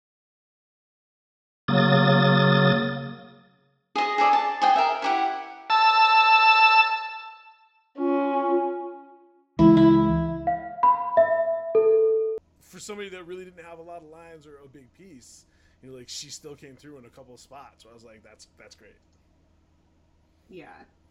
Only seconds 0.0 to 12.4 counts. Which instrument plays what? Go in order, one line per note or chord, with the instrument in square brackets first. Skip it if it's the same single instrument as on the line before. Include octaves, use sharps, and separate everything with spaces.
[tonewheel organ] C#3 F#3 A#3 D#6 A6
[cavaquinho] G#4 D#5
G#4 A4 D5
A5
G#4 D#5 G5
A#4 E5
E4 G4 F#5
[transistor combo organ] A5 E6
[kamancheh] C#4 [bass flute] F4
[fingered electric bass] C#2 E3 G#3 [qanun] E4
[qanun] E4
[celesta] F5
B5
E5
A4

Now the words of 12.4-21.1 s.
for somebody that really didn't have a lot of lines or a big piece, you know, like she still came through in a couple of spots. So I was like, that's that's great. Yeah,